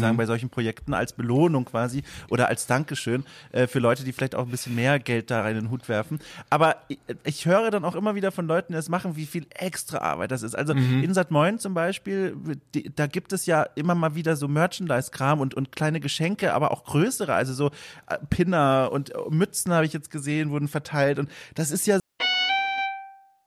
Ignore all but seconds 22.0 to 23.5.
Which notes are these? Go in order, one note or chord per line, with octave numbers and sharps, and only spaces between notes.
F#5
G5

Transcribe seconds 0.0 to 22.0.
sagen, bei solchen Projekten als Belohnung quasi oder als Dankeschön äh, für Leute, die vielleicht auch ein bisschen mehr Geld da rein in den Hut werfen. Aber ich, ich höre dann auch immer wieder von Leuten, die das machen, wie viel extra Arbeit das ist. Also mhm. in Sat Moin zum Beispiel, die, da gibt es ja immer mal wieder so Merchandise-Kram und, und kleine Geschenke Geschenke, aber auch größere, also so äh, Pinner und äh, Mützen habe ich jetzt gesehen, wurden verteilt und das ist ja